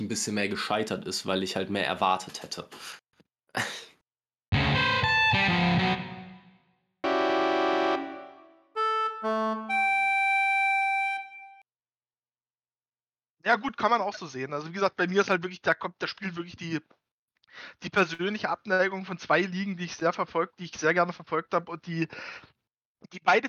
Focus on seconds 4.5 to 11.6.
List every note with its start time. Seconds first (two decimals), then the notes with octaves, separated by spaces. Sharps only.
4.53 D2 C#3
4.75 B4 C5
5.04 A5
5.34 G3
5.48 F3 B3
5.78 F#3 B3
7.04 C#4 E4 F#4 G4 D5
8.76 A4
9.23 A3
9.69 G5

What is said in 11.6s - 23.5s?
Ja, gut, kann man auch so sehen. Also, wie gesagt, bei mir ist halt wirklich, da kommt, da spielt wirklich die, die persönliche Abneigung von zwei Ligen, die ich sehr verfolgt, die ich sehr gerne verfolgt habe und die, die beide